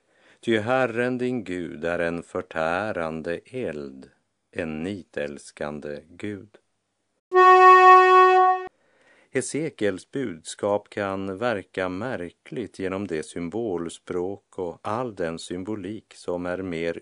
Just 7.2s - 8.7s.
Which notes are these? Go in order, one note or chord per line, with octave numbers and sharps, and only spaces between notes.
F#4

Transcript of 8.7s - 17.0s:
Hesekiels budskap kan verka märkligt genom det symbolspråk och all den symbolik som är mer